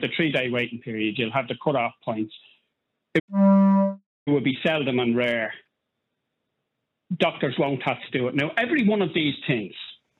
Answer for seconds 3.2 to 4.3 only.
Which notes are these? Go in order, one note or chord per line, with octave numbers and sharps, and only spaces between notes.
G3